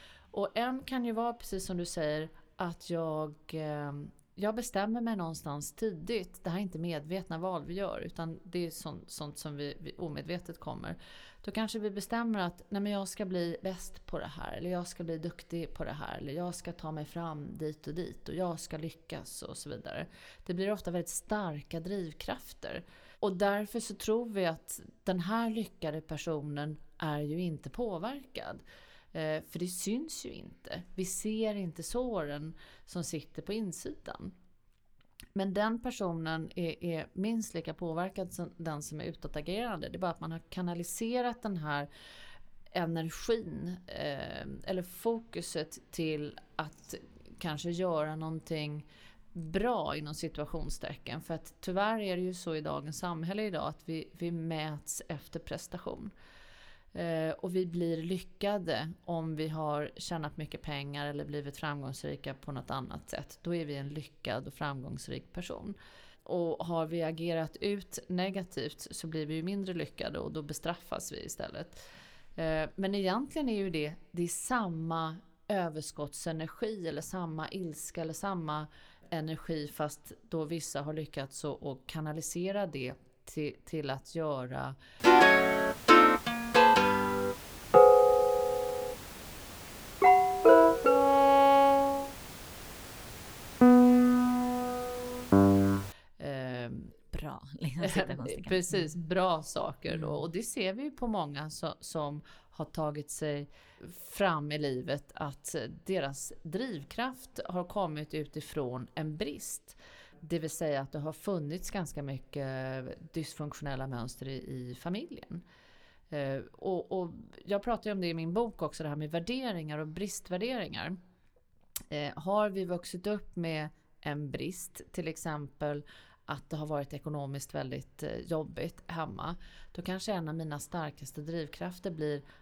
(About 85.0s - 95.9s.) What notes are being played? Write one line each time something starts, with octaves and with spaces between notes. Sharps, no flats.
B3 D4 F4 F#4
F#3 A3 C#4 C#5 D#5
A#3 C4 D4 D#4 F4 A4
A#3
A#3 G#4 B4 C5 A5
G2 G3 B3 B4
G#4 B4 C5 F#5 G#5 D#6
G4 F#5 B5
E4 A#4 C5
C#4 B4
B3
G2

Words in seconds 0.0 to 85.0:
Och en kan ju vara, precis som du säger, att jag eh, jag bestämmer mig någonstans tidigt. Det här är inte medvetna val vi gör utan det är sånt, sånt som vi, vi, omedvetet kommer. Då kanske vi bestämmer att nej men jag ska bli bäst på det här eller jag ska bli duktig på det här eller jag ska ta mig fram dit och dit och jag ska lyckas och så vidare. Det blir ofta väldigt starka drivkrafter. Och därför så tror vi att den här lyckade personen är ju inte påverkad. Eh, för det syns ju inte. Vi ser inte såren som sitter på insidan. Men den personen är, är, minst lika påverkad som den som är utåtagerande. Det är bara att man har kanaliserat den här energin eh, eller fokuset till att kanske göra någonting bra inom situationstecken. För att tyvärr är det ju så i dagens samhälle idag att vi, vi mäts efter prestation. Eh, och vi blir lyckade om vi har tjänat mycket pengar eller blivit framgångsrika på något annat sätt. Då är vi en lyckad och framgångsrik person. Och har vi agerat ut negativt så blir vi ju mindre lyckade och då bestraffas vi istället. Eh, men egentligen är ju det, det är samma överskottsenergi eller samma ilska eller samma energi fast då vissa har lyckats att kanalisera det till, till att göra